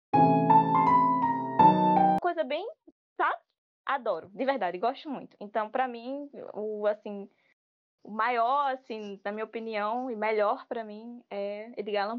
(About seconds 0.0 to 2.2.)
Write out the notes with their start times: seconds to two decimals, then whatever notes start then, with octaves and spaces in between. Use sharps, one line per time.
0.13 C3 E3 A3 C#4 E4 G#5
0.50 A5
0.75 C6
0.87 B5
1.22 A#5
1.59 D#3 F#3 B3 D#4 A5
1.96 G5